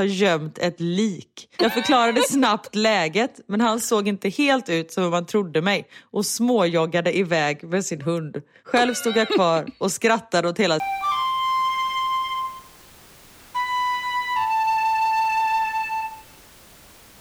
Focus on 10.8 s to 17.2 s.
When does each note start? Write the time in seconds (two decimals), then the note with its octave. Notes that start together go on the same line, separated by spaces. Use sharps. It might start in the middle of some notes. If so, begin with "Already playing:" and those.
Already playing: G5
11.02 D6
11.12 C6
13.55 B5
14.36 A5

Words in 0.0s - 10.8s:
har gömt ett lik. Jag förklarade snabbt läget men han såg inte helt ut som man trodde mig och småjoggade iväg med sin hund. Själv stod jag kvar och skrattade åt hela